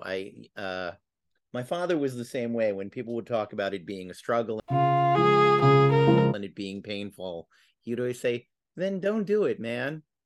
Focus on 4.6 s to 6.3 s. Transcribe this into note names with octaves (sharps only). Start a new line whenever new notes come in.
C#3 F4
F3 G#3 F4 G#4
C#3 G#4
A#4
F3 G#3 F4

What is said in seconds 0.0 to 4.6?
I uh my father was the same way when people would talk about it being a struggle